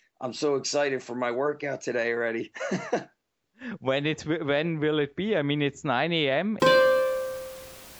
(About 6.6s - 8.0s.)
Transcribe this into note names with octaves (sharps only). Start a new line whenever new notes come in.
C5 D5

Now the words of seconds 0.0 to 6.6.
I'm so excited for my workout today already. when it's when will it be? I mean, it's 9 a.m.